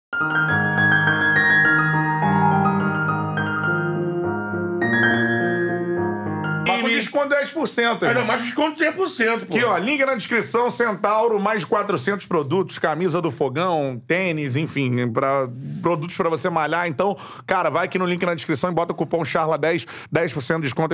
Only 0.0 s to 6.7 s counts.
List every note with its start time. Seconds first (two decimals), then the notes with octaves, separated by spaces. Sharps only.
0.13 F6
0.20 D#3 D#6
0.30 F6
0.35 G6
0.48 G#2 G#6
0.78 D#3 G#6
0.92 G6
1.07 D#3 G6
1.21 G#6
1.36 D#3 A#6
1.50 G#6
1.64 D#3 F6
1.78 D#6
1.93 D#3 A#5
2.22 G2 G#5
2.32 A#5
2.42 G#5
2.50 G#2 G5
2.65 D#6
2.80 D#3 F6
2.95 F6
3.08 G#2 D#6
3.37 D#3 G6
3.46 F6
3.56 D#6
3.63 F3 F6
3.96 F3
4.24 G#2
4.53 F3
4.81 A#2 A#6
4.93 G#6
5.03 G6
5.10 A#2 G#6
5.40 F3
5.69 F3
5.97 G#2
6.26 D#3
6.44 F6